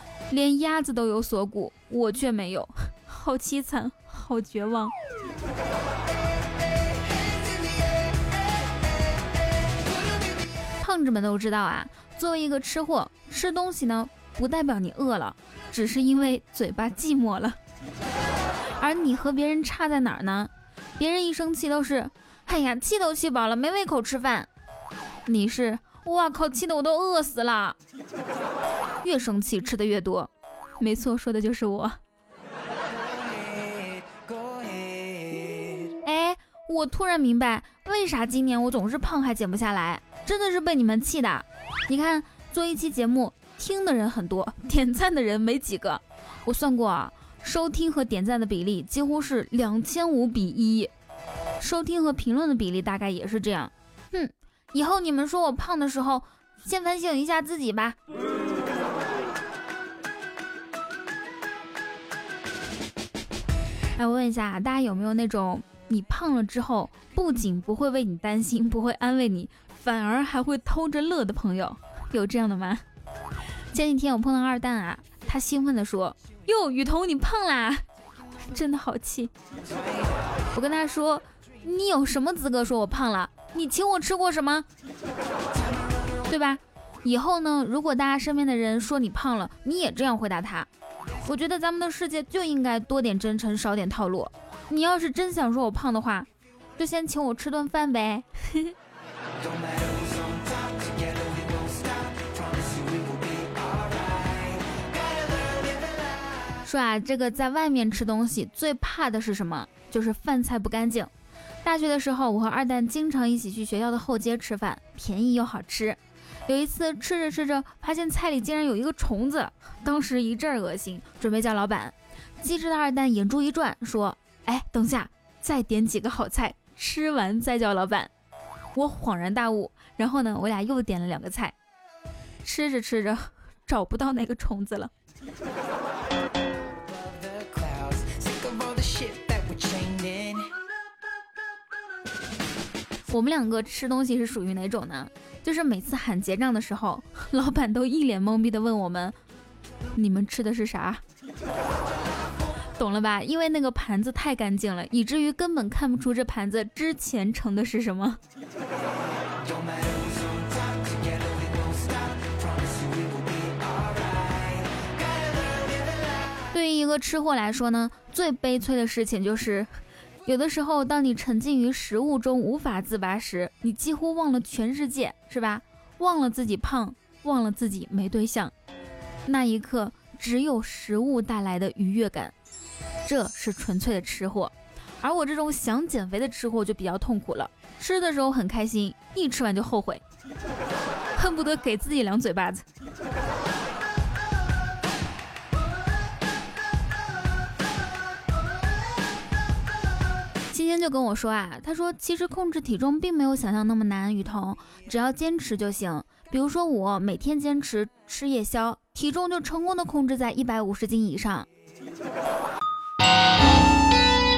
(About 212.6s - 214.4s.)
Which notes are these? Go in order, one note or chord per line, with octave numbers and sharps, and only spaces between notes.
D#6
G#2 F3 F#5 A#5 F7
B1 E2 C#4 A5
B4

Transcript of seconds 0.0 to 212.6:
连鸭子都有锁骨，我却没有，好凄惨，好绝望。胖子们都知道啊，作为一个吃货，吃东西呢不代表你饿了，只是因为嘴巴寂寞了。而你和别人差在哪儿呢？别人一生气都是，哎呀，气都气饱了，没胃口吃饭。你是，哇靠，气得我都饿死了。越生气吃的越多，没错，说的就是我。哎，我突然明白，为啥今年我总是胖还减不下来。真的是被你们气的！你看，做一期节目，听的人很多， 点赞的人没几个。我算过啊，收听和点赞的比例几乎是两千五比一，收听和评论的比例大概也是这样。哼，以后你们说我胖的时候，先反省一下自己吧。哎，我问一下，大家有没有那种你胖了之后，不仅不会为你担心，不会安慰你？反而还会偷着乐的朋友，有这样的吗？前几天我碰到二蛋啊，他兴奋地说：“哟，雨桐你胖啦！”真的好气。我跟他说：“你有什么资格说我胖了？你请我吃过什么？对吧？以后呢，如果大家身边的人说你胖了，你也这样回答他。我觉得咱们的世界就应该多点真诚，少点套路。你要是真想说我胖的话，就先请我吃顿饭呗。”说啊，这个在外面吃东西最怕的是什么？就是饭菜不干净。大学的时候，我和二蛋经常一起去学校的后街吃饭，便宜又好吃。有一次吃着吃着，发现菜里竟然有一个虫子，当时一阵恶心，准备叫老板。机智的二蛋眼珠一转，说：“哎，等下，再点几个好菜，吃完再叫老板。”我恍然大悟，然后呢，我俩又点了两个菜，吃着吃着，找不到那个虫子了。我们两个吃东西是属于哪种呢？就是每次喊结账的时候，老板都一脸懵逼的问我们：“你们吃的是啥？”懂了吧？因为那个盘子太干净了，以至于根本看不出这盘子之前盛的是什么。对于一个吃货来说呢，最悲催的事情就是，有的时候当你沉浸于食物中无法自拔时，你几乎忘了全世界，是吧？忘了自己胖，忘了自己没对象，那一刻只有食物带来的愉悦感，这是纯粹的吃货。而我这种想减肥的吃货就比较痛苦了，吃的时候很开心，一吃完就后悔，恨不得给自己两嘴巴子。今天就跟我说啊，他说其实控制体重并没有想象那么难，雨桐只要坚持就行。比如说我每天坚持吃夜宵，体重就成功的控制在一百五十斤以上。